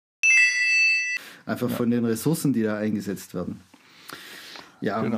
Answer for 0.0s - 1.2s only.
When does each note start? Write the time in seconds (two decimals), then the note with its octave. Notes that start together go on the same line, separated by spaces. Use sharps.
0.23 E7
0.30 C7
0.37 B6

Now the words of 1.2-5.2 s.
Einfach ja. von den Ressourcen, die da eingesetzt werden. Ja, genau.